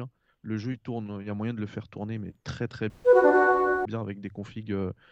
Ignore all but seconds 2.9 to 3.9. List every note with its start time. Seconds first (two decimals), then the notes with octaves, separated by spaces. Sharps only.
3.05 B4
3.14 F#4
3.23 D4
3.32 F#4